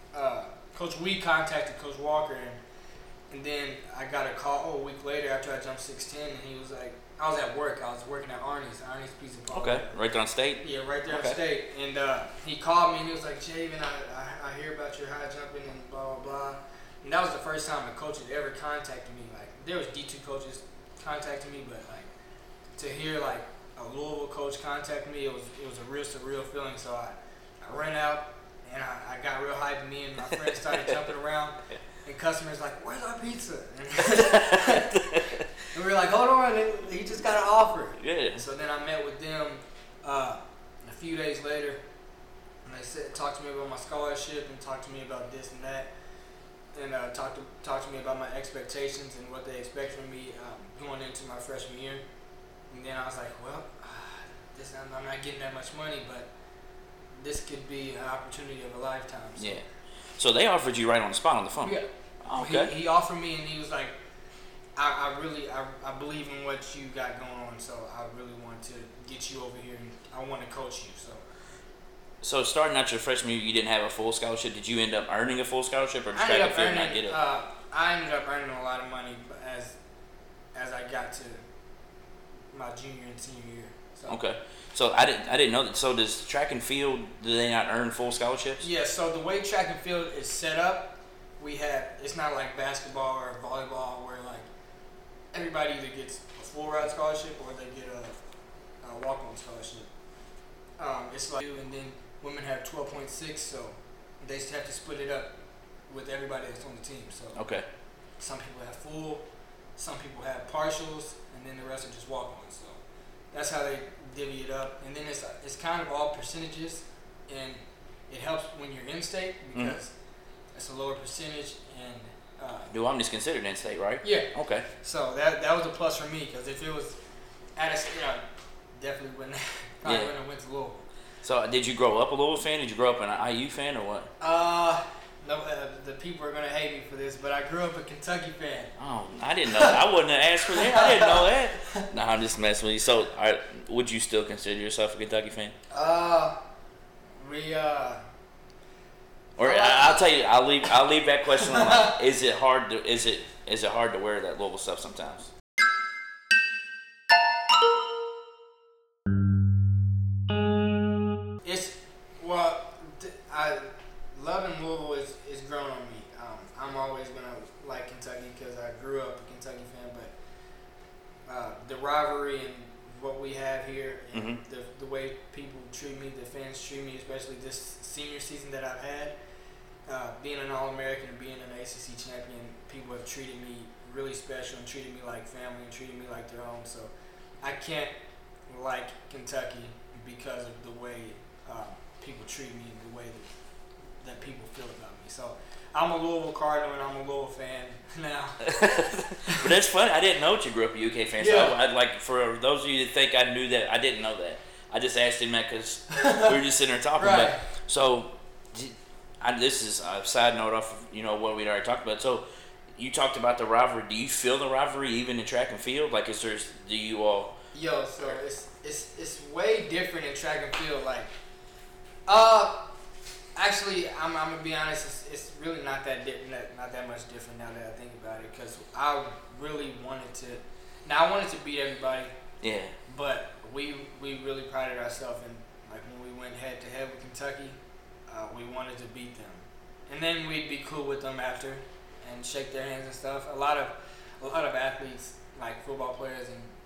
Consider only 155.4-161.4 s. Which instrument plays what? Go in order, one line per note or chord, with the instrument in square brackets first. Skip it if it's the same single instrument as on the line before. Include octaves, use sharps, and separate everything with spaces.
[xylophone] E6 G6 G#6 C7
G6 A#6 E7 F#7
F5 A5 A#5 F#6 A6
A#5 B5 D#6 E6
A#4
[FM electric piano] G2
[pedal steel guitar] G#3